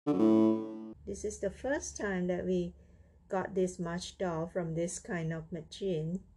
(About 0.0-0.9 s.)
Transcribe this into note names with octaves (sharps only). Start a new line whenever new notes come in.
D3
F#2
A2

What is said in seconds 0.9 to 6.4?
This is the first time that we got this much doll from this kind of machine